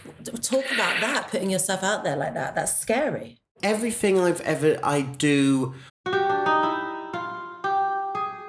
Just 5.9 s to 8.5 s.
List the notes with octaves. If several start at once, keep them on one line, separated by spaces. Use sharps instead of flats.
F#4
G4
D4
D#4
E4
F4
G4
G#4